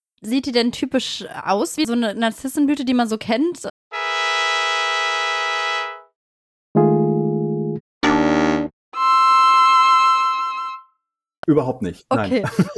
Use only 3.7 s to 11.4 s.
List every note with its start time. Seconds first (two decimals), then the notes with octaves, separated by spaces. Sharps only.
3.92 G#4 A#4 B4 E5
6.75 D#3 G#3 A3 F4 G#4
8.03 D#2 D4
8.98 C6 E6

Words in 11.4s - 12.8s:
Überhaupt nicht. Okay.